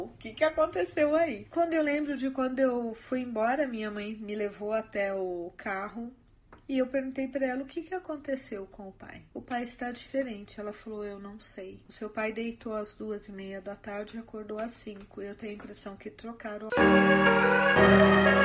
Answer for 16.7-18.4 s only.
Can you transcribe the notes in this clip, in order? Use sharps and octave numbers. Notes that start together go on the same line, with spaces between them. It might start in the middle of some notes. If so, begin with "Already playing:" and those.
B4
D#2 D#3 G3 C#5
A#4
B4
C#5
E2 B2 G3 D#5
D#5
C#5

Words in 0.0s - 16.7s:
O que, que aconteceu aí? Quando eu lembro de quando eu fui embora, minha mãe me levou até o carro e eu perguntei para ela o que, que aconteceu com o pai. O pai está diferente. Ela falou: Eu não sei. O seu pai deitou às duas e meia da tarde e acordou às cinco. Eu tenho a impressão que trocaram